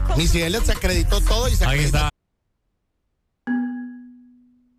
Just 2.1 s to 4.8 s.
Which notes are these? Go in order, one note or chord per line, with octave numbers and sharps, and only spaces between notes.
B3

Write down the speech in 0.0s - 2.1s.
Missy Elliott se acreditó todo y se Ahí acredita está.